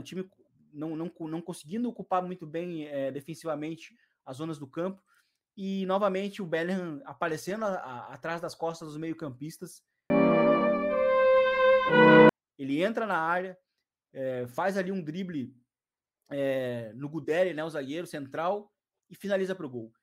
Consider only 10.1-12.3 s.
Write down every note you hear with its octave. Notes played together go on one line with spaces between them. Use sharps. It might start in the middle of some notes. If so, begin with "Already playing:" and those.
Already playing: E3 G3 A#3 C#4 D5
C5
D#3 F#3 A3 B4